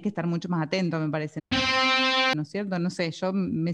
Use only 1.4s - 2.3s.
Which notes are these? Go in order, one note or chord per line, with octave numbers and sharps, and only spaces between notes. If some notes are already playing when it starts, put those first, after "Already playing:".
C4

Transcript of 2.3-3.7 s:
¿no es cierto? No sé, yo me